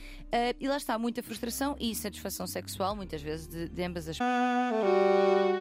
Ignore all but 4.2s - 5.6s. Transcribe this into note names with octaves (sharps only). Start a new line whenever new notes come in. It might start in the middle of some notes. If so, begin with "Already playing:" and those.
Already playing: B3
A3
G3 F#4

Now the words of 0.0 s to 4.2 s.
Ah, e lá está, muita frustração e insatisfação sexual, muitas vezes, de, de ambas as